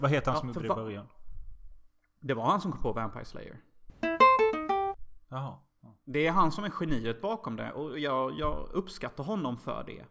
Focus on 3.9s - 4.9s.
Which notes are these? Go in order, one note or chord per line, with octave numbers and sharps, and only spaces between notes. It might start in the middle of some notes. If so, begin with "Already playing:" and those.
E4
C5
A4
D#4
G4